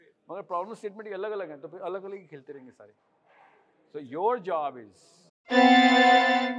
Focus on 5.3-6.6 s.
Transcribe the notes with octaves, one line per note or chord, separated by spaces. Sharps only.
B3 C4 F5 F#5 A6